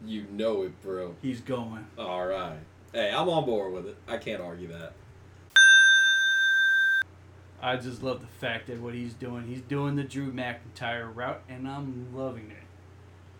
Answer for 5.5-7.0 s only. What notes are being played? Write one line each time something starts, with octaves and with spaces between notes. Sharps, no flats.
G6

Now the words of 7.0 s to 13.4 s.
I just love the fact that what he's doing, he's doing the Drew McIntyre route, and I'm loving it.